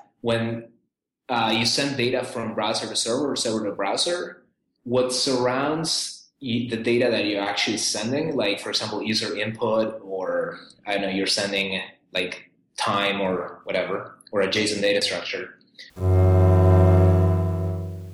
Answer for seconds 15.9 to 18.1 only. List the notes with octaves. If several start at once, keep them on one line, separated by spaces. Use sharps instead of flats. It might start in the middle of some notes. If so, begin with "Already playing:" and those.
F#2 E3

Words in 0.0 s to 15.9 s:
when uh, you send data from browser to server or server to browser, what surrounds the data that you're actually sending, like for example, user input, or I don't know, you're sending like time or whatever, or a JSON data structure.